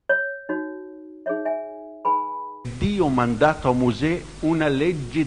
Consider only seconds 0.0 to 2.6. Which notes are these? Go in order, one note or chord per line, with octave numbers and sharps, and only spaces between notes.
C#5
D#4 F#4 C#5
D#4 G#4 C#5 E5
E5 G#5
D#4 G#4 B4 G#5 B5